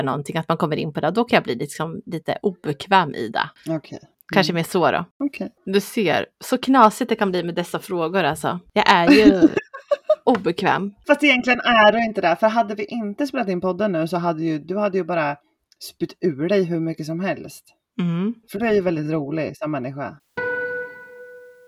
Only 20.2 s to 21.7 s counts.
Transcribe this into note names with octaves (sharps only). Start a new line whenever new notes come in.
B4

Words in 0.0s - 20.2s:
någonting, att man kommer in på det. Då kan jag bli liksom lite obekväm i det. Okay. Mm. Kanske mer så då. Okay. Du ser, så knasigt det kan bli med dessa frågor alltså. Jag är ju obekväm. Fast egentligen är du inte det. För hade vi inte spelat in podden nu så hade ju du hade ju bara spytt ur dig hur mycket som helst. Mm. För du är ju väldigt rolig som människa.